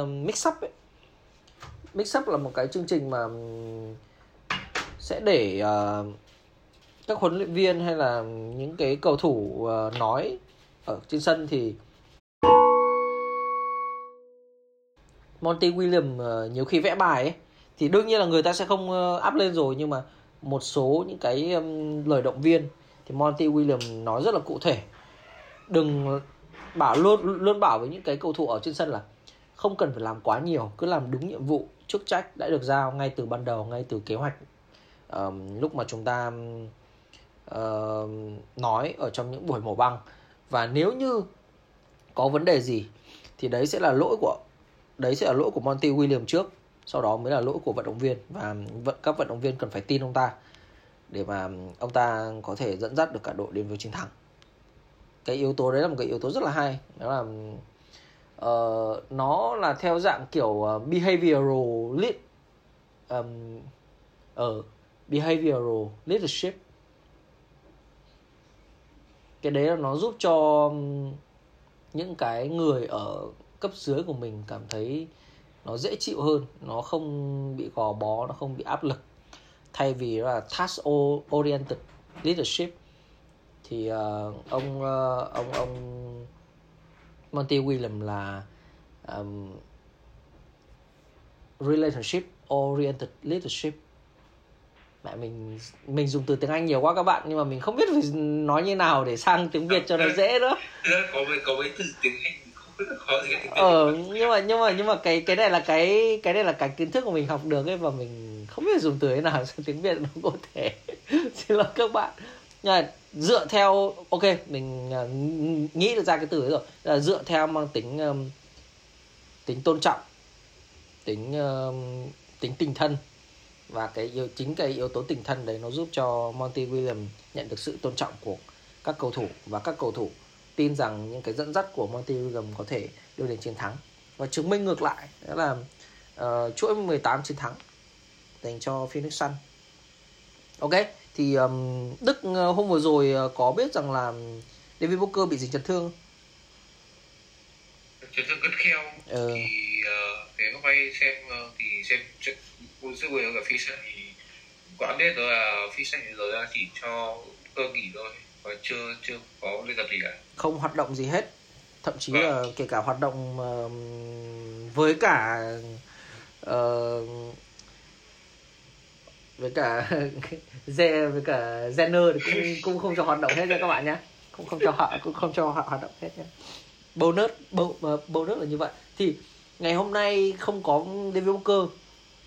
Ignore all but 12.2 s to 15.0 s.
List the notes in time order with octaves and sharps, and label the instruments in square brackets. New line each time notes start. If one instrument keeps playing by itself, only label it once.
[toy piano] D#4 A#5 C6 [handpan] B4 [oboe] C#6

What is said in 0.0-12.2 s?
mix up ấy mix up là một cái chương trình mà um, sẽ để uh, các huấn luyện viên hay là những cái cầu thủ uh, nói ở trên sân thì